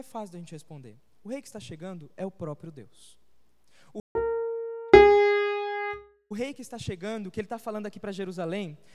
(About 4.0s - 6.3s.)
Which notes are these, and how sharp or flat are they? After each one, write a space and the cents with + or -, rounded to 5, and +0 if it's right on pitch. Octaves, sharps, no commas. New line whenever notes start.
A#4 -25
G#4 -25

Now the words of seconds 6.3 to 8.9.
rei que está chegando, que ele está falando aqui para Jerusalém,